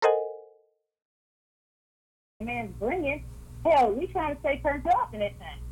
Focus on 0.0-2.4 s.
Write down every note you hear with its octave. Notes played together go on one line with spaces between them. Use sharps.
A4 A#4 C5 D#5 F#5 G#5